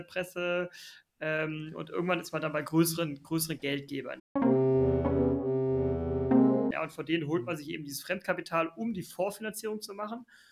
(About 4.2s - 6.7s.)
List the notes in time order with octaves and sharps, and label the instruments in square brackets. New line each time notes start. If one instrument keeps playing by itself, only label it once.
[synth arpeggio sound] C#4
[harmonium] C3 [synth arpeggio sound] A#3 C4
[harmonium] E2
[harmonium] C3 [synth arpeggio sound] B3 C#4
[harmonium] C3
E2
C3
[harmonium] G#3 [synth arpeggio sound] A#3 C4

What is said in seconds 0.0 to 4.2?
Presse. Ähm, und irgendwann ist man dann bei größeren, größeren Geldgebern.